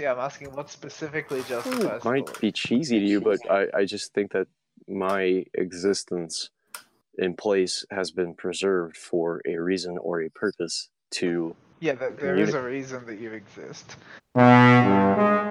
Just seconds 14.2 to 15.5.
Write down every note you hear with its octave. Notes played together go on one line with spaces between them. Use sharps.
B2
G2
G#3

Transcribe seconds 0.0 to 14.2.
Yeah, I'm asking what specifically Well, justifies. it might belief. be cheesy to you, but I, I just think that my existence in place has been preserved for a reason or a purpose to Yeah, that there is a reason that you exist.